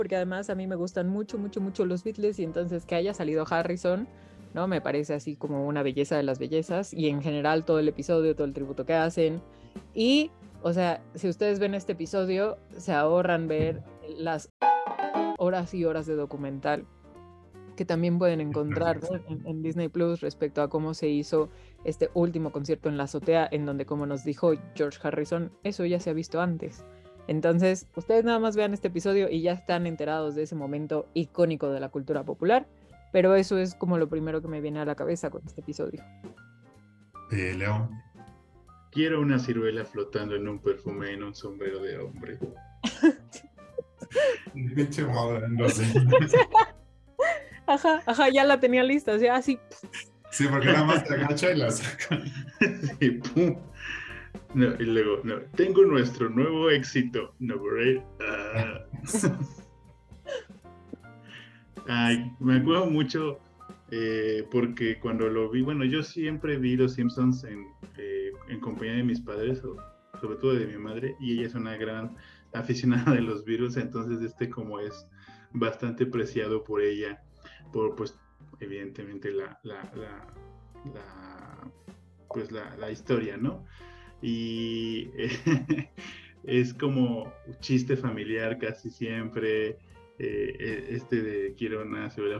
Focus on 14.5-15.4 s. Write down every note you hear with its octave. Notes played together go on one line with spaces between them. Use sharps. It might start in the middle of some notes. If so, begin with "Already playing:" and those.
B4 G#5 A5
F3 G#3
D4 G4
G#3 E4 G#4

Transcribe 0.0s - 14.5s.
porque además a mí me gustan mucho, mucho, mucho los Beatles y entonces que haya salido Harrison ¿no? Me parece así como una belleza de las bellezas y en general todo el episodio, todo el tributo que hacen. Y, o sea, si ustedes ven este episodio, se ahorran ver las